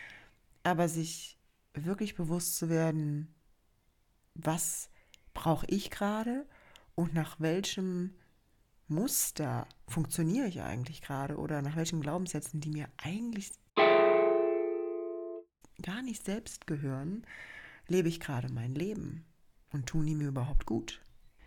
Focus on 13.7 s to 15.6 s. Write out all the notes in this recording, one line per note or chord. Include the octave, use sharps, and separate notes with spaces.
F4 G#4 A4 E5 G5